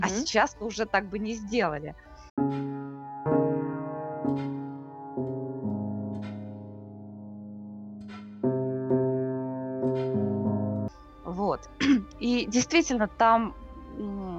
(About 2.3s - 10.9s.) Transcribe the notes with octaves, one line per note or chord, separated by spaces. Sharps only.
C#3
D#3
C#3
C#3
C3
G#2
C3
C3
C3
G#2
G#2